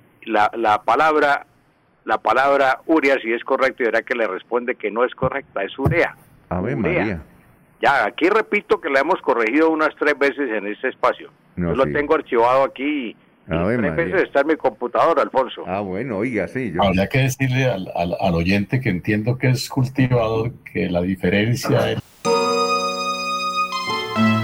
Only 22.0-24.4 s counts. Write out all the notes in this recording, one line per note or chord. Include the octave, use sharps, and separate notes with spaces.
F#3 B3 A#4 D#6
C6
F#4 A4
A2 E5